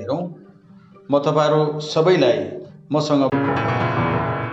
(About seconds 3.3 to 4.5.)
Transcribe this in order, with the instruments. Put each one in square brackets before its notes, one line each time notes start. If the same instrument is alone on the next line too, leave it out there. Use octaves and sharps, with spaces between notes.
[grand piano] A#2 [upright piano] C#3
[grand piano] A2
[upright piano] F#1
[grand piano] A2
[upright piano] F#1 [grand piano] B2
[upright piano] F#1 [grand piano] A#2
[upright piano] E2
F#1